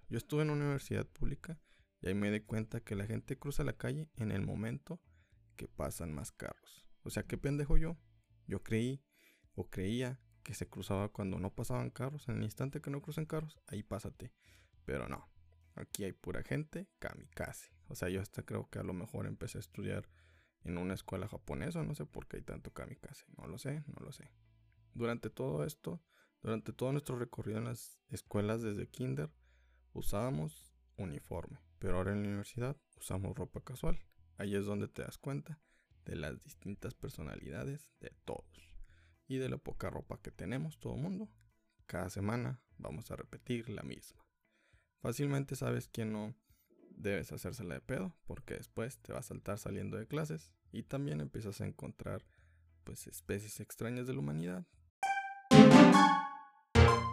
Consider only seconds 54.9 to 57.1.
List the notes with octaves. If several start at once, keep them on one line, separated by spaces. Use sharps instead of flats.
G5
D3 G#3 A3 C4
F3 G3 B3 C#4 D4
G#5 A5 C#6 F#6 G#6
F2 A#2 A#3
C6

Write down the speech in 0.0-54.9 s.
Yo estuve en una universidad pública y ahí me di cuenta que la gente cruza la calle en el momento que pasan más carros. O sea, qué pendejo yo. Yo creí o creía que se cruzaba cuando no pasaban carros. En el instante que no crucen carros, ahí pásate. Pero no, Aquí hay pura gente kamikaze. O sea, yo hasta creo que a lo mejor empecé a estudiar en una escuela japonesa. No sé por qué hay tanto kamikaze. No lo sé, no lo sé. Durante todo esto, Durante todo nuestro recorrido en las escuelas desde kinder usábamos uniforme, pero ahora en la universidad usamos ropa casual. Ahí es donde te das cuenta de las distintas personalidades de todos y de la poca ropa que tenemos todo el mundo. Cada semana vamos a repetir la misma. Fácilmente sabes que no debes hacérsela de pedo porque después te va a saltar saliendo de clases y también empiezas a encontrar pues especies extrañas de la humanidad